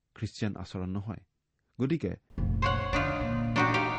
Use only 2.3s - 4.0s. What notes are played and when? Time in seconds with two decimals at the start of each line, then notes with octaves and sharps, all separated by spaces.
2.38 F1 A#1
2.62 C5 C#5 F#5
2.93 D3 D4 D#4 F4
3.21 A#2
3.56 D4 D#4 F#4 G4
3.74 G4 F5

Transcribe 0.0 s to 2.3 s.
খ্ৰীষ্টিয়ান আচৰণ নহয়। গতিকে